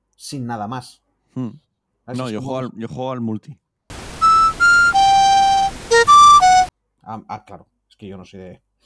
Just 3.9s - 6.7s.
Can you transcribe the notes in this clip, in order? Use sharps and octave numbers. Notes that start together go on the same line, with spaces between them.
E6
F6
G5
A#4
D6
F#5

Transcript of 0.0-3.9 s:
sin nada más. Hmm. No, yo como- juego, al, yo juego al multi.